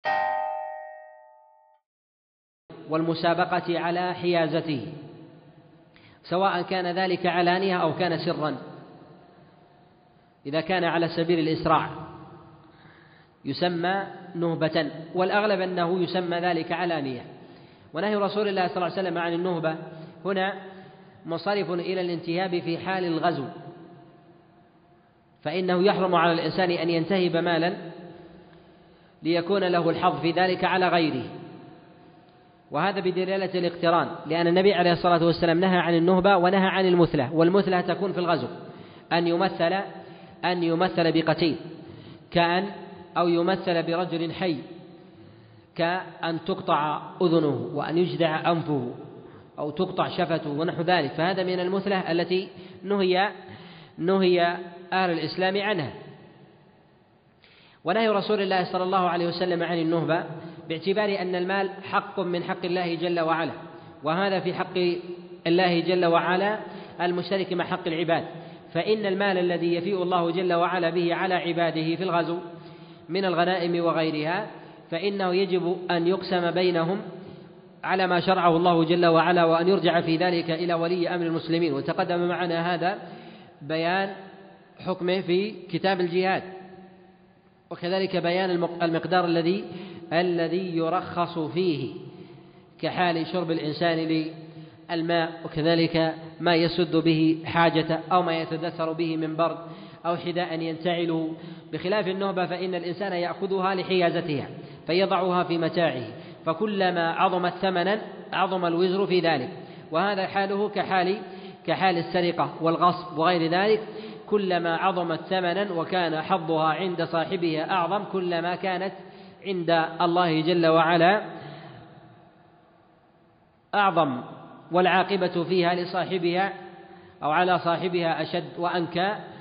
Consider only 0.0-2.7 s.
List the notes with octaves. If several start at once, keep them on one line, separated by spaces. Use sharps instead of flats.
D#5 F#5 G5 A5